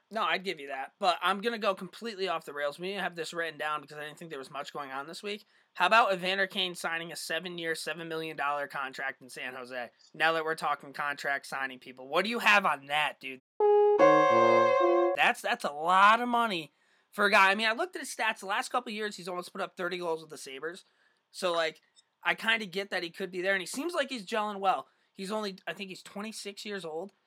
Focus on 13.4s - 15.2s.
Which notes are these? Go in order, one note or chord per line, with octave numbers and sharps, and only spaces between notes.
G#4
D#3 C5 C#5 F#5
A#2
F4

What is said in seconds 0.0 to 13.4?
No, I'd give you that. But I'm going to go completely off the rails. We didn't have this written down because I didn't think there was much going on this week. How about Evander Kane signing a seven year, $7 million contract in San Jose? Now that we're talking contract signing people, what do you have on that, dude?